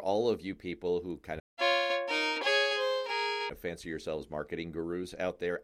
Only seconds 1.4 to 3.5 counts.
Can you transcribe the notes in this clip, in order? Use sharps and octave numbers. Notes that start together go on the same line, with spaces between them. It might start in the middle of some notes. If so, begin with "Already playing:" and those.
F4 C#5
D#4 A#4
G#4 C#5
C5
G#4 A#4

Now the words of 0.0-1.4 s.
all of you people who kind